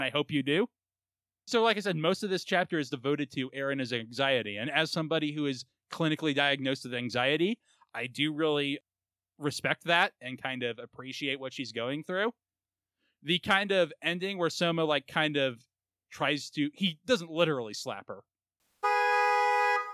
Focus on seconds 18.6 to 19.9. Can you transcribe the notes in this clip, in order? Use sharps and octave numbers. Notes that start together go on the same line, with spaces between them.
G#4 B4 G#5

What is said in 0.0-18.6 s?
And I hope you do. So, like I said, most of this chapter is devoted to Erin's anxiety. And as somebody who is clinically diagnosed with anxiety, I do really respect that and kind of appreciate what she's going through. The kind of ending where Soma, like, kind of tries to, he doesn't literally slap her,